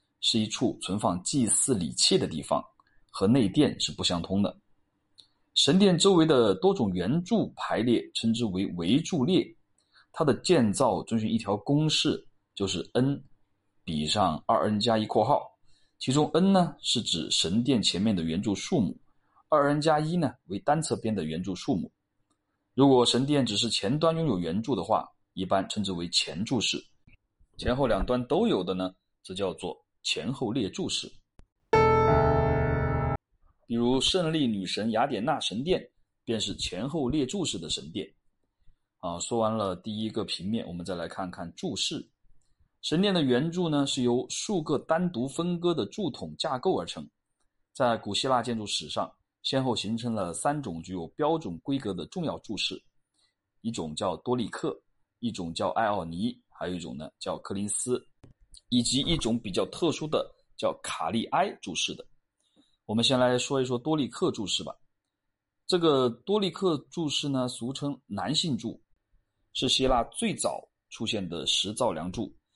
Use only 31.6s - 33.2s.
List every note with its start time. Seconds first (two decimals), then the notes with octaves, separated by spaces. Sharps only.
31.73 E1 A4
32.08 D2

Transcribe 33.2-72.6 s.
比如胜利女神雅典娜神殿便是前后列柱式的神殿。啊，说完了第一个平面，我们再来看看柱式。神殿的圆柱呢是由数个单独分割的柱筒架构而成。在古希腊建筑史上，先后形成了三种具有标准规格的重要柱式，一种叫多利克，一种叫艾奥尼，还有一种呢叫柯林斯，以及一种比较特殊的叫卡利埃柱式的。我们先来说一说多利克柱式吧。这个多利克柱式呢，俗称男性柱，是希腊最早出现的石造梁柱，